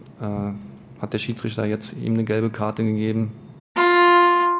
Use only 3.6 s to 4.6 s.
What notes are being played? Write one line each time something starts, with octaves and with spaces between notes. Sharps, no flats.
F4